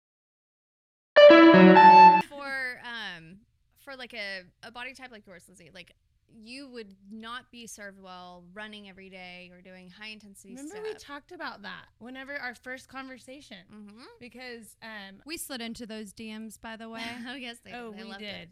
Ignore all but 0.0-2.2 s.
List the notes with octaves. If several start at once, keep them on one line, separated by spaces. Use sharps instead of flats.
D5
E4
F#3
A5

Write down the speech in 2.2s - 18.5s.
for um for like a, a body type like yours, Lizzy, like you would not be served well running every day or doing high intensity remember we talked about that whenever our first conversation mm-hmm. because um we slid into those DMs, by the way. oh yes, they oh did. They we loved did it.